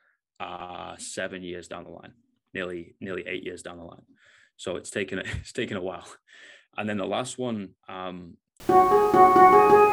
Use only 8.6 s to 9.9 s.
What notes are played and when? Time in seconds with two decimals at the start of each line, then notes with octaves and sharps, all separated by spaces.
8.69 F#4
8.91 G#4
9.14 F#4
9.36 F#4
9.53 G#4
9.70 G#4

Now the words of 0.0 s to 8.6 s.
uh, seven years down the line, nearly, nearly eight years down the line. So it's taken it's taken a while. And then the last one, um,